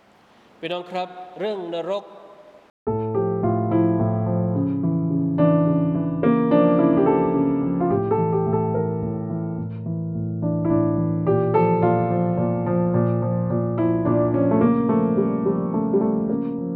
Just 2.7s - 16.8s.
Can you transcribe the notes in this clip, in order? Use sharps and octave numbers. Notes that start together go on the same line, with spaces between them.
A2 A4
F3 G4
A2 F4
F3 E4
A2
F3
C#3
E3
C#3
E3 D4
C#3
E3
C#3 A#3
F3 D4
C#3 E4
G4
F3 A4
C#3
F3
F4
A2 G4
A4
E3
G4
A2
A4
E3 A#4
A2
E3
A2
E3
A2
E3 D4
E4
A2 D4
E3
A#2 G4
F3 A4
A#2 F4
F3
A#2
F3
A#2
F3
A#2
F3 E4
A#2 D4
F3 C#4
A3
C#3 A#3
F3 A3
C#3 G3
F3 G3
C#3 A3
G3
F3 A3
C#3 A#3
F3